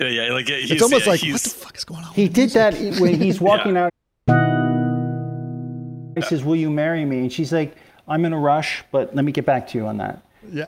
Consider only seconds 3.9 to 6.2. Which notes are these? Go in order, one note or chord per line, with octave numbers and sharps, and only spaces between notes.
B2 D#3 B3 E4 D#5 F#5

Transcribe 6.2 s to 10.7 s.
He yeah. says, "Will you marry me?" And she's like, "I'm in a rush, but let me get back to you on that." Yeah.